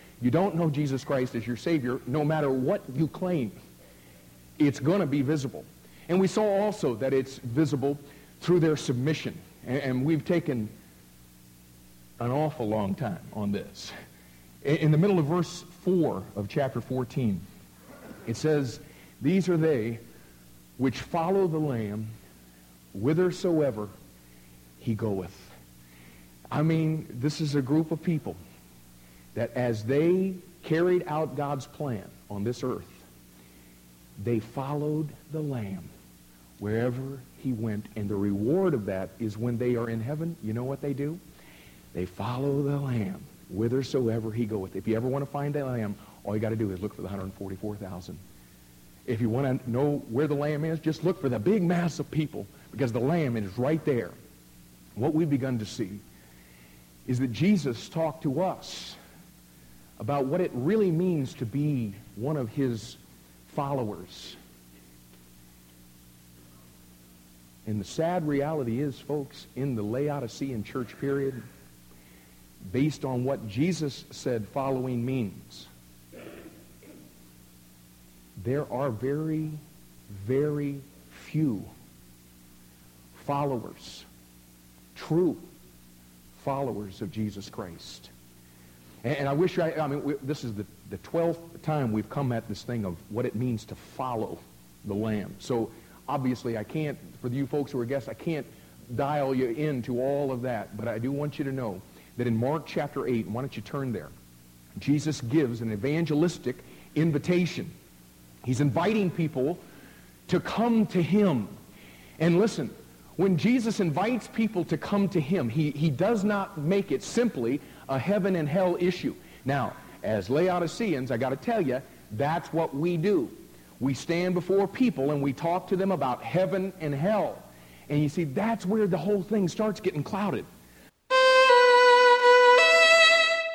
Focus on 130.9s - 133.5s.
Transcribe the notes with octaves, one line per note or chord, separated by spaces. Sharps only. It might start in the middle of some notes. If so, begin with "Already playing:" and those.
C5
B4
B4
E5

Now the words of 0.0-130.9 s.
you don't know Jesus Christ as your Savior, no matter what you claim, it's going to be visible. And we saw also that it's visible through their submission. And, we've taken an awful long time on this. In the middle of verse 4 of chapter 14, it says, These are they which follow the Lamb whithersoever he goeth. I mean, this is a group of people that as they carried out God's plan on this earth, they followed the Lamb wherever he went. And the reward of that is when they are in heaven, you know what they do? They follow the Lamb whithersoever he goeth. If you ever want to find the Lamb, all you got to do is look for the 144,000. If you want to know where the Lamb is, just look for the big mass of people because the Lamb is right there. What we've begun to see is that Jesus talked to us about what it really means to be one of his followers. And the sad reality is, folks, in the Laodicean church period, based on what Jesus said following means, there are very, very few followers, true followers of Jesus Christ. And, and I wish I, I mean, we, this is the, the 12th time we've come at this thing of what it means to follow the Lamb. So obviously I can't, for you folks who are guests, I can't dial you into all of that. But I do want you to know that in Mark chapter 8, why don't you turn there? Jesus gives an evangelistic invitation. He's inviting people to come to him. And listen, when Jesus invites people to come to him, he, he does not make it simply a heaven and hell issue. Now, as Laodiceans, I got to tell you, that's what we do. We stand before people and we talk to them about heaven and hell. And you see, that's where the whole thing starts getting clouded.